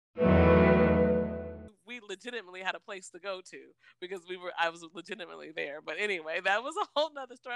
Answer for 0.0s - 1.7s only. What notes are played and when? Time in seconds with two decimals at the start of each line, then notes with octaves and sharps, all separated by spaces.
0.18 E2 D#3 F#3 A3 B4